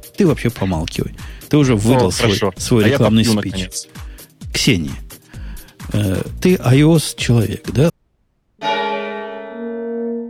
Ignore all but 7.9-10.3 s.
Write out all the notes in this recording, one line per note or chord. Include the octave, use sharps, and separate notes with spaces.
G#3 A3 C#4 A#4
A#3